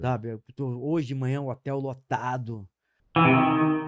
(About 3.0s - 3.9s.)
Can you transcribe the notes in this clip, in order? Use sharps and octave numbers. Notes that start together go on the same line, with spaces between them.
E3
C3
D#3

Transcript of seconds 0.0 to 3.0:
Sabe? Hoje de manhã o hotel lotado,